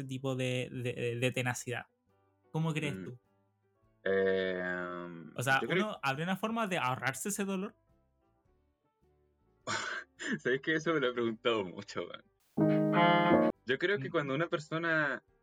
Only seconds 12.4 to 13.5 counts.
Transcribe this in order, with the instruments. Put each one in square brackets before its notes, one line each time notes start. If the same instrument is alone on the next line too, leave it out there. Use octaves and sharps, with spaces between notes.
[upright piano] D#3 G#3 D#4
[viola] F3
[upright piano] F3 A#3 D#4 C#5